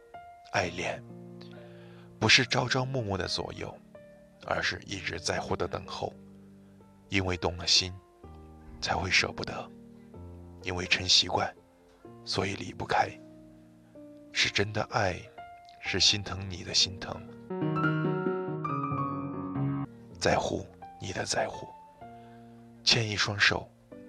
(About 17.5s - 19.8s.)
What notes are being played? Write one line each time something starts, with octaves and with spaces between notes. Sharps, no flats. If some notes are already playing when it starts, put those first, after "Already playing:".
Already playing: F#3
D#3
E6
D#3 F6
F#3
F#3
D#3
D6
C#3 D#6
D6
G1
C#6
F#2
F#2
C#2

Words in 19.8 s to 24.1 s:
在乎你的在乎。牵一双手，